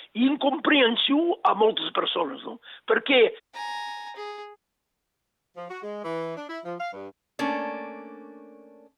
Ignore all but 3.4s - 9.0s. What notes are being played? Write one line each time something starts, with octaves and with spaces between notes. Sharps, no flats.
G#5 A#5
G#4
F3
F#4
G#3
E3
D4
E4
F3
F5
G2
A3 A#3 C#4 D4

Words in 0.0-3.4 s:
incomprensió a moltes persones. No? Per què?